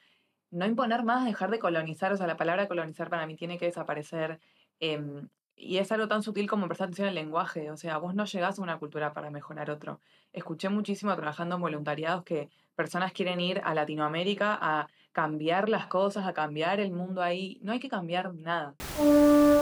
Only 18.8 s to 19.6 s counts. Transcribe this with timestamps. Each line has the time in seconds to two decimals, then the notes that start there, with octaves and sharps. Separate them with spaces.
18.98 D4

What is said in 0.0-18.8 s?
no imponer más, dejar de colonizar. O sea, la palabra colonizar para mí tiene que desaparecer. Em, y es algo tan sutil como prestar atención al lenguaje. O sea, vos no llegás a una cultura para mejorar otro. Escuché muchísimo trabajando en voluntariados que personas quieren ir a Latinoamérica a cambiar las cosas, a cambiar el mundo ahí. No hay que cambiar nada.